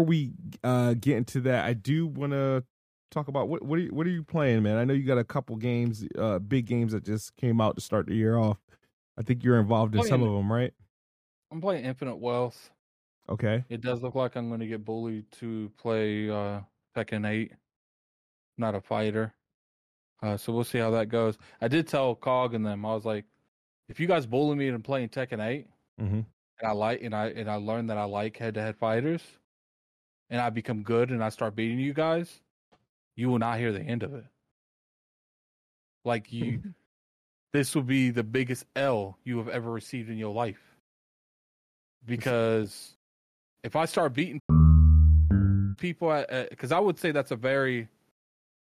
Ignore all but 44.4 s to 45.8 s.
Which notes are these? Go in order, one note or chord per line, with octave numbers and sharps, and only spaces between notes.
D#2
G2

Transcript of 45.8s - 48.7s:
people at, because I would say that's a very,